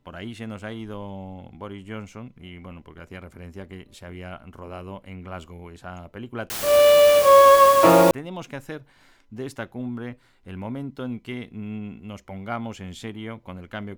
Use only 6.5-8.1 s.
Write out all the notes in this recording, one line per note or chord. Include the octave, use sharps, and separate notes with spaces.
D5
C#5
F3 C#4 E4 A#4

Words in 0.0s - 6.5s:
Por ahí se nos ha ido Boris Johnson y bueno, porque hacía referencia a que se había rodado en Glasgow esa película.